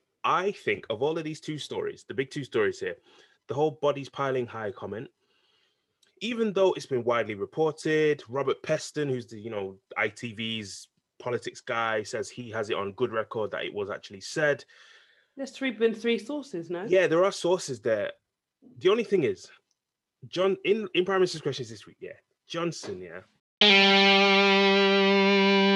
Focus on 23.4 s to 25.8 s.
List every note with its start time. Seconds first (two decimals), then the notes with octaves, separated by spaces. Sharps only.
23.62 G#3
23.70 G3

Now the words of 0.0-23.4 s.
I think of all of these two stories, the big two stories here, the whole bodies piling high comment, even though it's been widely reported, Robert Peston, who's the you know ITV's politics guy, says he has it on good record that it was actually said. There's three been three sources, no? Yeah, there are sources there. The only thing is, John in in Prime Minister's questions this week, yeah, Johnson, yeah,